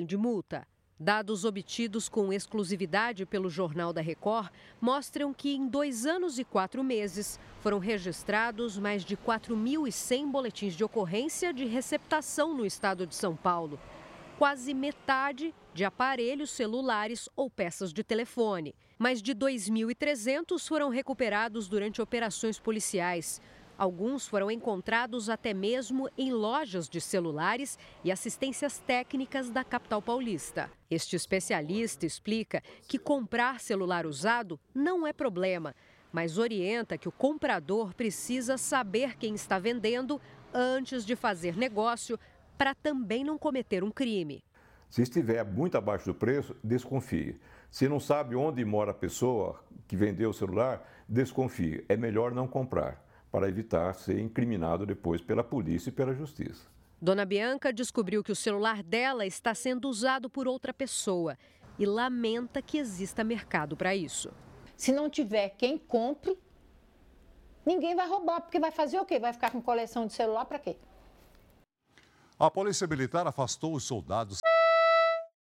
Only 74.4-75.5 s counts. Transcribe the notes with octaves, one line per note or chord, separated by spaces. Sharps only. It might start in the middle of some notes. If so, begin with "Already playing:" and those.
E5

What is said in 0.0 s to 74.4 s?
de multa. Dados obtidos com exclusividade pelo Jornal da Record mostram que em dois anos e quatro meses foram registrados mais de 4.100 boletins de ocorrência de receptação no estado de São Paulo. Quase metade de aparelhos celulares ou peças de telefone. Mais de 2.300 foram recuperados durante operações policiais. Alguns foram encontrados até mesmo em lojas de celulares e assistências técnicas da capital paulista. Este especialista explica que comprar celular usado não é problema, mas orienta que o comprador precisa saber quem está vendendo antes de fazer negócio para também não cometer um crime. Se estiver muito abaixo do preço, desconfie. Se não sabe onde mora a pessoa que vendeu o celular, desconfie. É melhor não comprar para evitar ser incriminado depois pela polícia e pela justiça. Dona Bianca descobriu que o celular dela está sendo usado por outra pessoa e lamenta que exista mercado para isso. Se não tiver quem compre, ninguém vai roubar, porque vai fazer o quê? Vai ficar com coleção de celular para quê? A Polícia Militar afastou os soldados